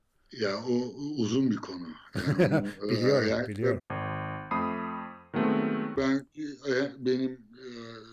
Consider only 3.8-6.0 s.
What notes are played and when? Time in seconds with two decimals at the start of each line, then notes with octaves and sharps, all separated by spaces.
3.90 G#1
4.51 F2 A3 B5 D#6 C7
5.34 D#3 F#3 G#3 A3 B3 C4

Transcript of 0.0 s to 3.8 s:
Ya o uzun bir konu. Yani, biliyorum, yani, biliyorum.